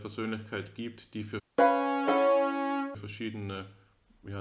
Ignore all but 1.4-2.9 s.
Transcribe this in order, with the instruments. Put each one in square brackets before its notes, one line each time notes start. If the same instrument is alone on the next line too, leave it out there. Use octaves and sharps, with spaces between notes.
[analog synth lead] C#4 [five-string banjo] B4 F5 B5
[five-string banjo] E4 A4 F#5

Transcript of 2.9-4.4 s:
verschiedene ja,